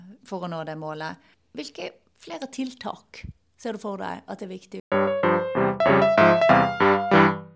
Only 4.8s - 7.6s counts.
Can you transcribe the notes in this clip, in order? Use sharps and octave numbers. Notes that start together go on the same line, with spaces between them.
G2 G3 C#5
C#5
G2 F3 C5
E2 C3 G3
E5
F2 C#3 G3 C#5
E5
G#2 F3 E5
E5
E2 C3 G3 F5
G2 G3
G2 E3 G3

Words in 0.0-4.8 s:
for å nå det målet. Hvilke flere tiltak ser du for deg at det er viktig?